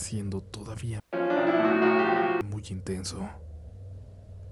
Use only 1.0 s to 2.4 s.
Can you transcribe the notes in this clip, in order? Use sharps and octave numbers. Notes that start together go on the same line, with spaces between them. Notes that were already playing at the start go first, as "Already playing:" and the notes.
F3 C#4
D4
B1
E4
A2
F#4
B1 F#4
G4
F3
F#4